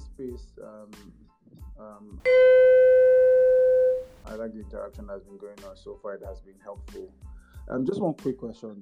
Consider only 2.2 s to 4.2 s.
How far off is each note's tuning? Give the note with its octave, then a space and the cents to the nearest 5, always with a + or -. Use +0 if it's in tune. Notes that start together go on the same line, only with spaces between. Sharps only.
C5 -40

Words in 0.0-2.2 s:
space. Um, um,